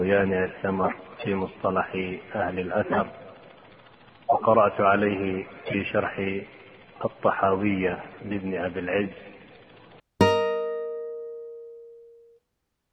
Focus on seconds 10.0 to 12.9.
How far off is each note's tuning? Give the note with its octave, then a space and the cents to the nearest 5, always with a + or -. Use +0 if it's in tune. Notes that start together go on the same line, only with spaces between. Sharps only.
A#4 +0 D#5 +0